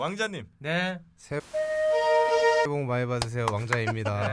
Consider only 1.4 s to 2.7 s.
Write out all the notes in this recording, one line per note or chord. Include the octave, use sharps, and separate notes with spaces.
D#5
A#4
A#4